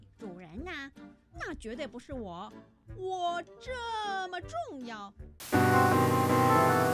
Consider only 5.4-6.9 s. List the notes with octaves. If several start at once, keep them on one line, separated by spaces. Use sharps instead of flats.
G2 B2 F#4
C4
B2 D#3 C4
C4
B2 D#3 C4
A4
C3 E3
F#4